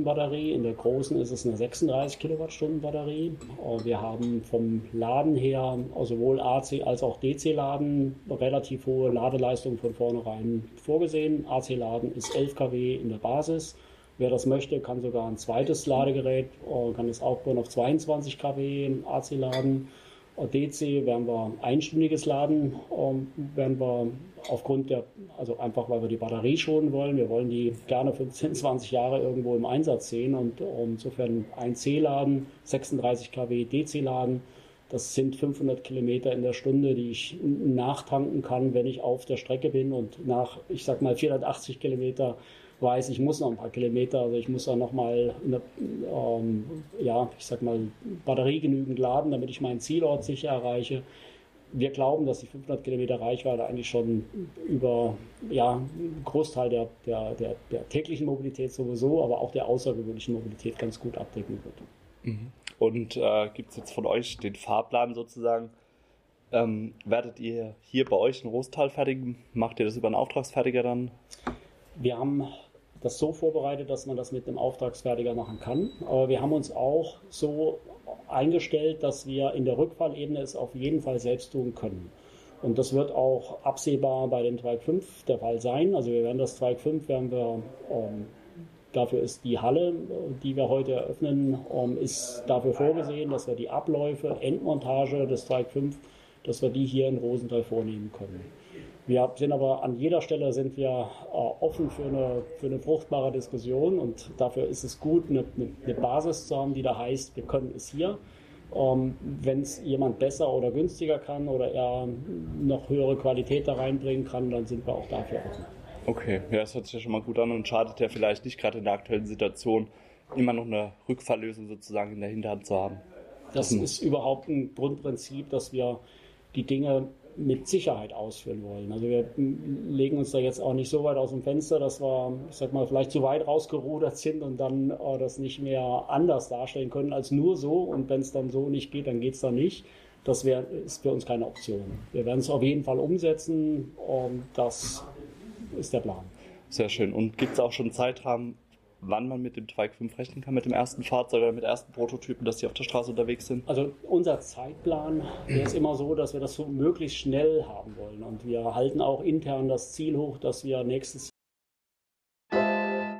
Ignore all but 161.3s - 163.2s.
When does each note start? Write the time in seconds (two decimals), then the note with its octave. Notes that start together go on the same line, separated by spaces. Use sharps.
162.52 G#3 F4 G4 B4 C5 E5 A5 B5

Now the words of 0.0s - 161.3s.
Batterie. In der großen ist es eine 36 Kilowattstunden Batterie. Äh, wir haben vom Laden her sowohl AC als auch DC-Laden relativ hohe Ladeleistung von vornherein vorgesehen. AC-Laden ist 11 kW in der Basis. Wer das möchte, kann sogar ein zweites Ladegerät, äh, kann es aufbauen auf 22 kW AC-Laden. DC werden wir einstündiges Laden, ähm, werden wir aufgrund der, also einfach weil wir die Batterie schonen wollen. Wir wollen die gerne 15, 20 Jahre irgendwo im Einsatz sehen und insofern ein C-Laden, 36 kW DC-Laden. Das sind 500 Kilometer in der Stunde, die ich nachtanken kann, wenn ich auf der Strecke bin und nach, ich sag mal, 480 Kilometer weiß, ich muss noch ein paar Kilometer, also ich muss da nochmal, ähm, ja, ich sag mal, Batterie genügend laden, damit ich meinen Zielort sicher erreiche. Wir glauben, dass die 500 Kilometer Reichweite eigentlich schon über ja, einen Großteil der, der, der, der täglichen Mobilität sowieso, aber auch der außergewöhnlichen Mobilität ganz gut abdecken wird. Mhm. Und äh, gibt es jetzt von euch den Fahrplan sozusagen? Ähm, werdet ihr hier bei euch in Rostal fertigen? Macht ihr das über einen Auftragsfertiger dann? Wir haben das so vorbereitet, dass man das mit einem Auftragsfertiger machen kann. Aber wir haben uns auch so eingestellt, dass wir in der Rückfallebene es auf jeden Fall selbst tun können. Und das wird auch absehbar bei dem Twike 5 der Fall sein. Also wir werden das Twike 5 werden wir ähm, Dafür ist die Halle, die wir heute eröffnen, ähm, ist dafür vorgesehen, dass wir die Abläufe, Endmontage des Strike 5 dass wir die hier in Rosenthal vornehmen können. Wir sind aber an jeder Stelle sind wir äh, offen für eine, für eine fruchtbare Diskussion und dafür ist es gut, eine, eine Basis zu haben, die da heißt, wir können es hier. Ähm, Wenn es jemand besser oder günstiger kann oder er noch höhere Qualität da reinbringen kann, dann sind wir auch dafür offen. Okay, ja, das hört sich ja schon mal gut an und schadet ja vielleicht nicht gerade in der aktuellen Situation, immer noch eine Rückfalllösung sozusagen in der Hinterhand zu haben. Das ist überhaupt ein Grundprinzip, dass wir die Dinge mit Sicherheit ausführen wollen. Also wir legen uns da jetzt auch nicht so weit aus dem Fenster, dass wir, ich sag mal, vielleicht zu weit rausgerudert sind und dann äh, das nicht mehr anders darstellen können als nur so. Und wenn es dann so nicht geht, dann geht es dann nicht. Das wär, ist für uns keine Option. Wir werden es auf jeden Fall umsetzen und das ist der Plan. Sehr schön. Und gibt es auch schon Zeitrahmen, wann man mit dem Twike 5 rechnen kann, mit dem ersten Fahrzeug oder mit ersten Prototypen, dass die auf der Straße unterwegs sind? Also unser Zeitplan ist immer so, dass wir das so möglichst schnell haben wollen. Und wir halten auch intern das Ziel hoch, dass wir nächstes